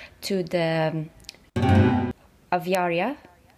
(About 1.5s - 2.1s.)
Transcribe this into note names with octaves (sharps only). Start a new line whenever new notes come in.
B2
C3
G#2
B2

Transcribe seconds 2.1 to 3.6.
aviaria.